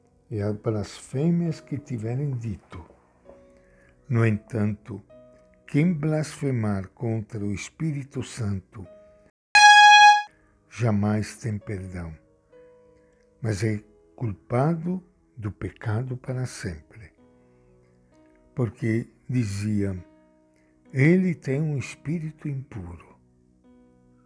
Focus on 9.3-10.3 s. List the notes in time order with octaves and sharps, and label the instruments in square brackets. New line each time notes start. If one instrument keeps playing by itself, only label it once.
[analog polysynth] G#5